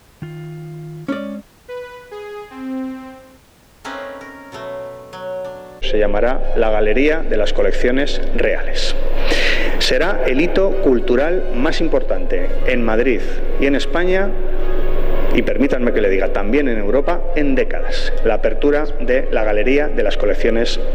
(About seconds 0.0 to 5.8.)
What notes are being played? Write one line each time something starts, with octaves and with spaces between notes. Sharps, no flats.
D#3 F4
G#3 C#4 D5
B4
G#4
C4
A3 A#3 C4 C#4 D#4 B4
A#4
B2 F#3 A3
F#3
D4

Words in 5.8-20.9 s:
se llamará la Galería de las Colecciones Reales. Será el hito cultural más importante en Madrid y en España y permítanme que le diga también en Europa en décadas, la apertura de la Galería de las Colecciones